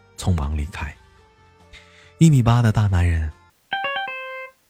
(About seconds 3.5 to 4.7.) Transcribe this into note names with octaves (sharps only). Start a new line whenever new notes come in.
G5
C#5
G5
C5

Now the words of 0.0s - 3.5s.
匆忙离开。一米八的大男人